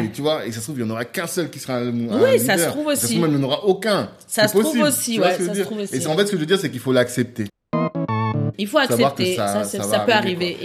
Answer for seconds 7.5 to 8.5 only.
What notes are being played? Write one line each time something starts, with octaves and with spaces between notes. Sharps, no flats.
E3 A#3 B3 D#5 C6
E3 C#4
A2 A5 C#6
A2 D3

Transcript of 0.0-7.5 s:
les- tu vois, et ça se trouve, il y en aura qu'un seul qui sera un, un Oui, ça leader. se trouve Ça se aussi. trouve, même, il n'y en aura aucun. Ça se trouve aussi, ouais, ça se trouve aussi. Et en fait, ce que je veux dire, c'est qu'il faut l'accepter.